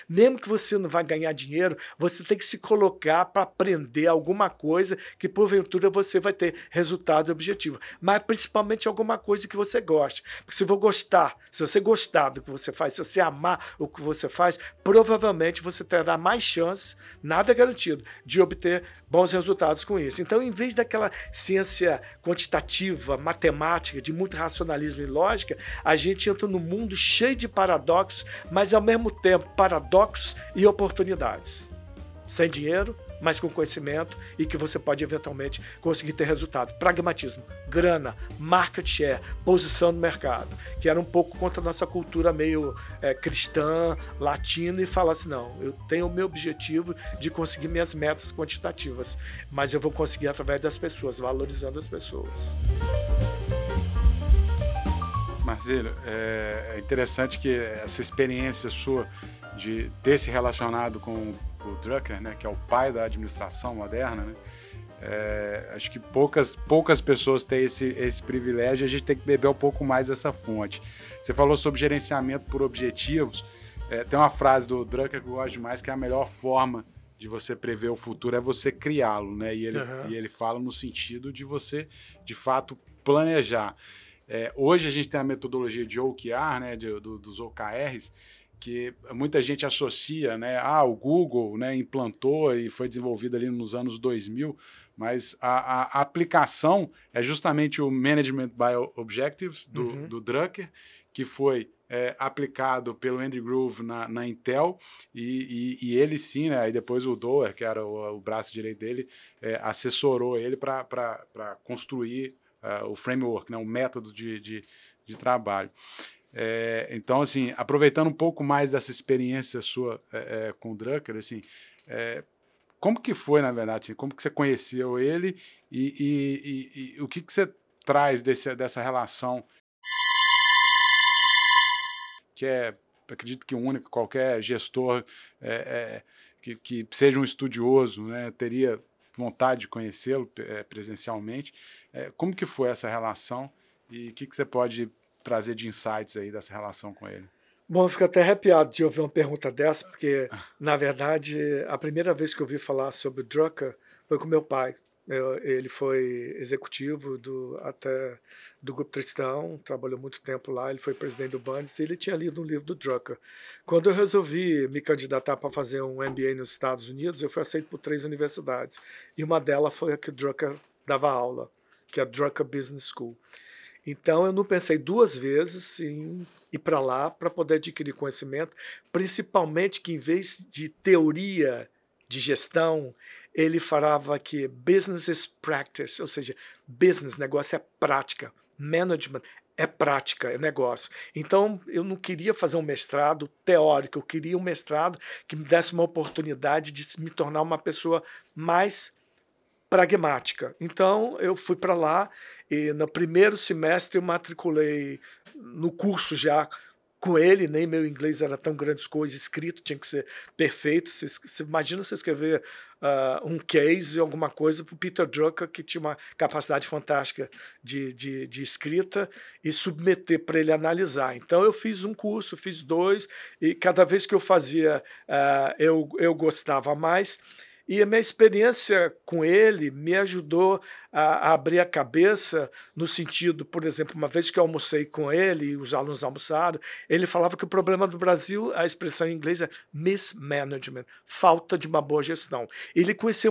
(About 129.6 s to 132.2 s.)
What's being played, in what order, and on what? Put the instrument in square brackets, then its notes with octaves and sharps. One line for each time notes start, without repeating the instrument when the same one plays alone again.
[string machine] B5 C6 A6